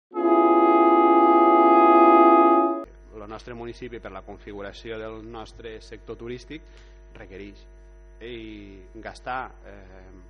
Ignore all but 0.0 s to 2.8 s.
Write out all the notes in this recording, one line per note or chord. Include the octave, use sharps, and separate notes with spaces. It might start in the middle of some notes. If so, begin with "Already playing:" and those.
B3 C#4 E4 F4 G4 G#4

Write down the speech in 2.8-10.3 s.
el nostre municipi per la configuració del nostre sector turístic requereix. I gastar eh,